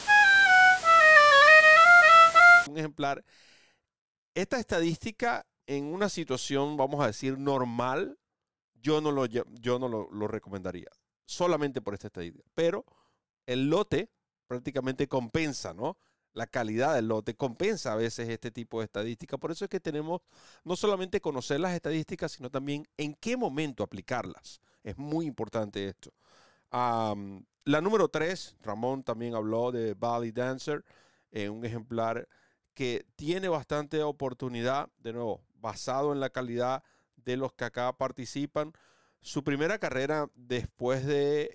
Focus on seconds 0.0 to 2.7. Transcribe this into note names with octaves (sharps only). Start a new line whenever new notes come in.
G#5
G5
F#5
E5
D#5
D5
C#5
D5
D#5
D#5
E5
F5
D#5
E5
E5
F5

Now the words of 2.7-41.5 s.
un ejemplar, esta estadística en una situación, vamos a decir, normal, yo no lo, yo no lo, recomendaría, solamente por esta estadística. Pero el lote prácticamente compensa, ¿no? La calidad del lote compensa a veces este tipo de estadística. Por eso es que tenemos no solamente conocer las estadísticas, sino también en qué momento aplicarlas. Es muy importante esto. La número 3, Ramón también habló de Valley Dancer, eh, un ejemplar que tiene bastante oportunidad, de nuevo, basado en la calidad de los que acá participan. Su primera carrera después de,